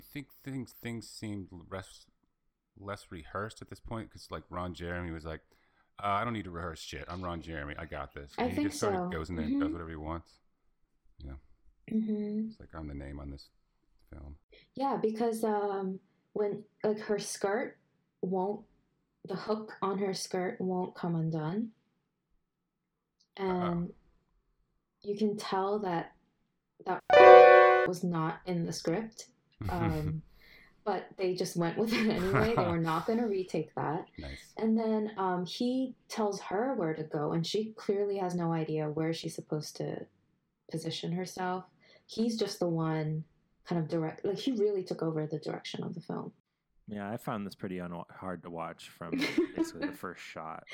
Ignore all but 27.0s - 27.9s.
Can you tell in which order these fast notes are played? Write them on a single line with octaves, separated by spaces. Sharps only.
F#5 D5 B4 F#4 C5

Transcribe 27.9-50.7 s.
was not in the script. Um, but they just went with it anyway. They were not going to retake that. nice. And then um, he tells her where to go, and she clearly has no idea where she's supposed to position herself. He's just the one kind of direct, like he really took over the direction of the film. Yeah, I found this pretty un- hard to watch from basically the first shot.